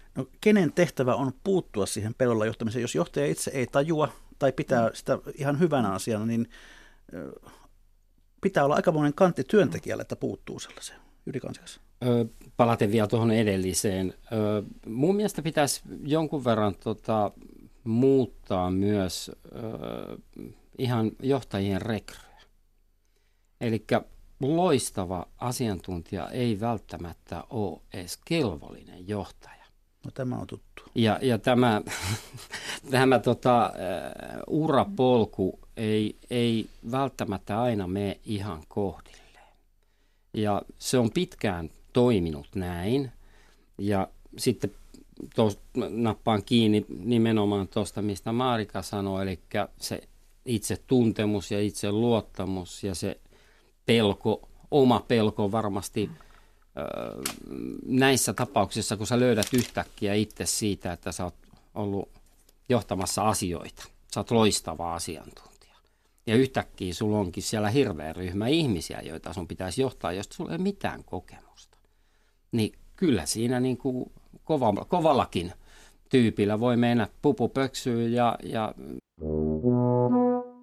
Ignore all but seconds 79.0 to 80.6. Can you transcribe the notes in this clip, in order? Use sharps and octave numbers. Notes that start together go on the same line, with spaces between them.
D#2
B2
B3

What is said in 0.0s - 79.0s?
No, kenen tehtävä on puuttua siihen pelolla johtamiseen? Jos johtaja itse ei tajua tai pitää sitä ihan hyvänä asiana, niin pitää olla aika monen kantti työntekijälle, että puuttuu sellaiseen. Yli Ö, palaten vielä tuohon edelliseen. Mun mielestä pitäisi jonkun verran tota, muuttaa myös ihan johtajien rekryä. Eli loistava asiantuntija ei välttämättä ole edes kelvollinen johtaja. No tämä on tuttu. Ja, ja tämä, tämä tota, uh, urapolku ei, ei välttämättä aina mene ihan kohdilleen. Ja se on pitkään toiminut näin. Ja sitten tos, nappaan kiinni nimenomaan tuosta, mistä Marika sanoi, eli se itse tuntemus ja itse luottamus ja se pelko, oma pelko varmasti– näissä tapauksissa, kun sä löydät yhtäkkiä itse siitä, että sä oot ollut johtamassa asioita, sä oot loistava asiantuntija. Ja yhtäkkiä sulla onkin siellä hirveä ryhmä ihmisiä, joita sun pitäisi johtaa, josta sulla ei ole mitään kokemusta. Niin kyllä siinä niin kuin kova, kovallakin tyypillä voi mennä pupu pöksyyn ja, ja